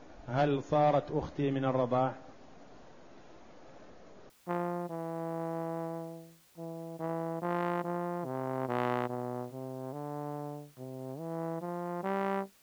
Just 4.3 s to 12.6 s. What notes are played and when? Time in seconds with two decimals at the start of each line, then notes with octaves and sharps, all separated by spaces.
4.48 F3
4.90 E3
6.57 E3
7.00 E3
7.42 F3
7.84 F3
8.25 C3
8.68 B2
9.09 B2
9.52 C3
9.93 D3
10.78 C3
11.19 E3
11.61 F3
12.03 G3